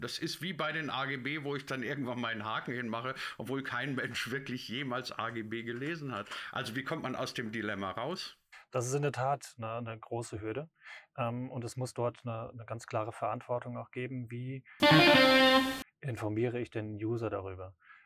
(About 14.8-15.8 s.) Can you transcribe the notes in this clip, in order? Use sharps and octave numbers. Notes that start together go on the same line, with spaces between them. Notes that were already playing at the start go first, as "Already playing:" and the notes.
D4
D#3
F4
D4
C4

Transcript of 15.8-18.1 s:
informiere ich den User darüber.